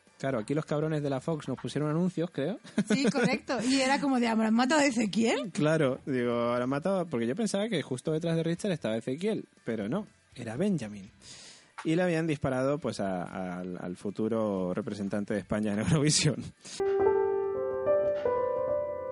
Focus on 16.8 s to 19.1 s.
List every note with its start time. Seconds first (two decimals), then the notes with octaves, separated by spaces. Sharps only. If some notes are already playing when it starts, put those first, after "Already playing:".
Already playing: G4
17.00 G4
17.06 A4
17.55 C5
17.71 C5
17.86 D5
18.03 D5
18.25 B4
18.35 C5
18.56 C5
18.68 D5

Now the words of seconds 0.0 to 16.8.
Claro, aquí los cabrones de la Fox nos pusieron anuncios, creo. Sí, correcto. Y era como de, ¿habrán matado a Ezequiel? Claro, digo, ahora matado, porque yo pensaba que justo detrás de Richard estaba Ezequiel, pero no, era Benjamin. Y le habían disparado pues a- a- al, al futuro representante de España en Eurovisión.